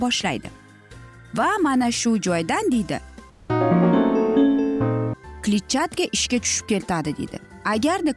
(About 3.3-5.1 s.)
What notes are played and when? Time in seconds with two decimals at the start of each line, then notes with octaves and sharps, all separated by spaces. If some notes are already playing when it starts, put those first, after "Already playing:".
3.50 A#2 D#4 F#4
3.61 C#4 F4
3.71 F3 A#3 C#4
3.82 F#3 A#3
3.93 A3 C4 C#4
4.15 A4
4.37 C#4
4.58 A4
4.80 A#2 C4 D#4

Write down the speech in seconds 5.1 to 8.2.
kletchatka ishga tushib ketadi deydi. Agarda